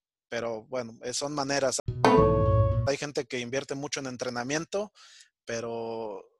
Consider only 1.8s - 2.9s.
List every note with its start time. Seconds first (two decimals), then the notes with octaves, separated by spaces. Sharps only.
1.88 B2
2.05 G#3 A3 B3 C4
2.17 B1 G#2 B2 D#3 E3 C#5
2.42 F#2 A2
2.71 A#2